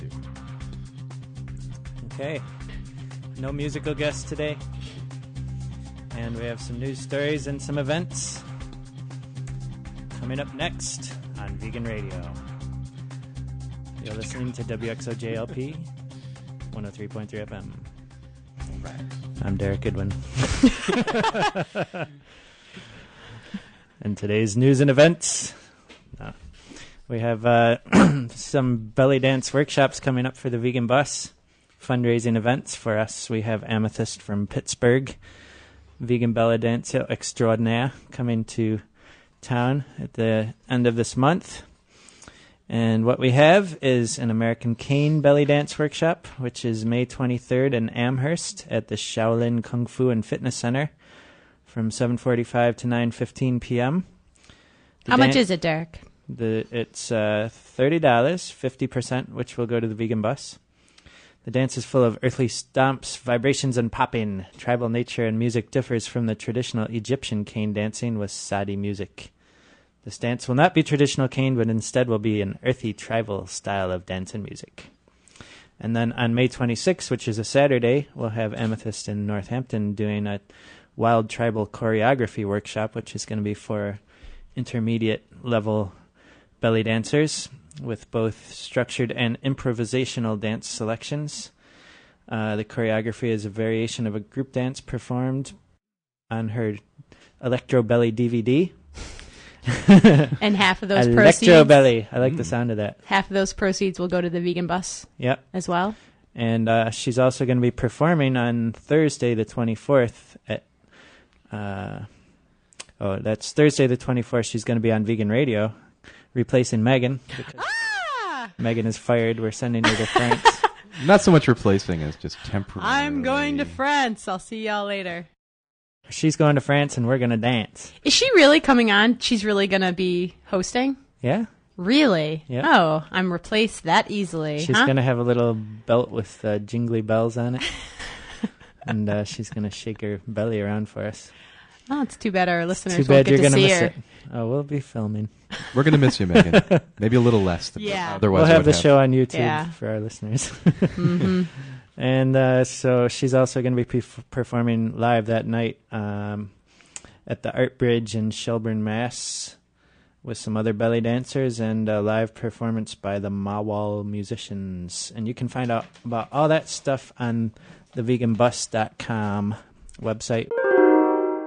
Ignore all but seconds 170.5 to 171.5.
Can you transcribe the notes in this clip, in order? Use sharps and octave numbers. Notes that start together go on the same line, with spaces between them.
A#4
C5
G4
F#4
D#4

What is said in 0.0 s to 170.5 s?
too. Okay. No musical guests today. And we have some news stories and some events coming up next on Vegan Radio. You're listening to WXOJLP 103.3 FM. I'm Derek Goodwin. and today's news and events. we have uh, some belly dance workshops coming up for the Vegan Bus fundraising events for us. We have Amethyst from Pittsburgh, Vegan Belly Dance Extraordinaire, coming to town at the end of this month. And what we have is an American Cane Belly Dance Workshop, which is May 23rd in Amherst at the Shaolin Kung Fu and Fitness Center from 7:45 to 9:15 p.m. The How much is it, Derek? the it's uh, thirty dollars, fifty percent, which will go to the vegan bus. The dance is full of earthly stomps, vibrations, and popping. Tribal nature and music differs from the traditional Egyptian cane dancing with saidi music. This dance will not be traditional cane, but instead will be an earthy tribal style of dance and music. And then on May 26th, which is a Saturday, we'll have Amethyst in Northampton doing a wild tribal choreography workshop, which is going to be for intermediate level belly dancers with both structured and improvisational dance selections. Uh, the choreography is a variation of a group dance performed on her Electro Belly DVD. And half of those Electro proceeds, Belly. I like the sound of that. half of those proceeds will go to the vegan bus Yep. as well. And uh, she's also going to be performing on Thursday, the 24th at. Uh, oh, that's Thursday, the 24th. She's going to be on Vegan Radio, replacing Megan. Because Ah! Megan is fired. We're sending her to France. Not so much replacing as just temporary. I'm going to France. I'll see y'all later. She's going to France, and we're going to dance. Is she really coming on? She's really going to be hosting? Yeah? Really? Yeah. Oh, I'm replaced that easily. She's huh? going to have a little belt with uh, jingly bells on it. and uh, she's going to shake her belly around for us. Oh, it's too bad our listeners Too won't bad get you're to going to see miss her. it. Oh, we'll be filming. We're gonna miss you, Megan. Maybe a little less. Than Yeah. Otherwise, we'll have would the show on YouTube Yeah. for our listeners. hmm and uh, so she's also going to be pre- performing live that night um, at the Art Bridge in Shelburne, Mass, with some other belly dancers and a live performance by the Mawal musicians. And you can find out about all that stuff on the veganbus.com website,